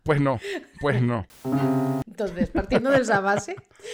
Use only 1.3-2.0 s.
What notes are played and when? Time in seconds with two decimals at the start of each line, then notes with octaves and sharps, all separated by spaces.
1.44 C3
1.52 C#3
1.61 C3